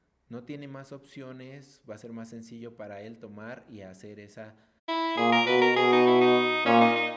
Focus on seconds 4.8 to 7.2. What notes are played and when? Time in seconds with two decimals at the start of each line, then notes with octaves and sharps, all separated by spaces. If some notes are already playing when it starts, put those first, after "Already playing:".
4.88 E4
5.17 A#2 G#4
5.32 A#4
5.47 B2 B4
5.62 A#4
5.77 B2 G#4
5.92 D#4
6.07 E4
6.21 D#4
6.66 A#2 C#4
6.81 D#4
6.96 D#4